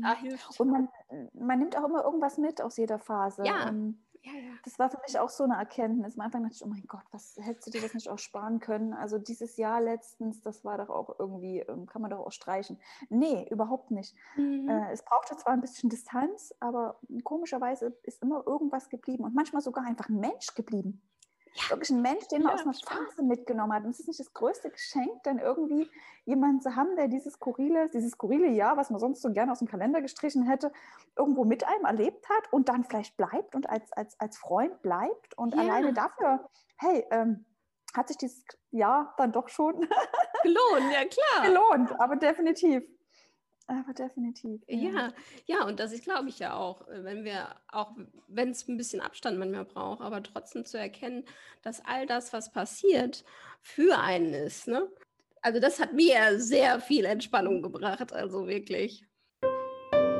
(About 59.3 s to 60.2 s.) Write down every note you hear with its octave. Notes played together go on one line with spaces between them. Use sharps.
C5
D5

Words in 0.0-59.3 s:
Da hilft. Und man, man nimmt auch immer irgendwas mit aus jeder Phase. Ja. Und ja, ja. Das war für mich auch so eine Erkenntnis. Am Anfang dachte ich, oh mein Gott, was hättest du dir das nicht auch sparen können? Also dieses Jahr letztens, das war doch auch irgendwie, ähm, kann man doch auch streichen. Nee, überhaupt nicht. Mhm. Äh, es brauchte zwar ein bisschen Distanz, aber komischerweise ist immer irgendwas geblieben und manchmal sogar einfach ein Mensch geblieben. Ja. Wirklich ein Mensch, den man ja, aus einer Phase mitgenommen hat. Und es ist nicht das größte Geschenk, dann irgendwie jemanden zu haben, der dieses skurrile, dieses skurrile Jahr, was man sonst so gerne aus dem Kalender gestrichen hätte, irgendwo mit einem erlebt hat und dann vielleicht bleibt und als, als, als Freund bleibt und ja. alleine dafür, hey, ähm, hat sich dieses Jahr dann doch schon gelohnt, ja klar. Gelohnt, aber definitiv. Aber definitiv. Ja. ja, ja, und das ist, glaube ich, ja auch, wenn wir, auch wenn es ein bisschen Abstand manchmal braucht, aber trotzdem zu erkennen, dass all das, was passiert, für einen ist. Ne? Also das hat mir sehr viel Entspannung gebracht, also wirklich.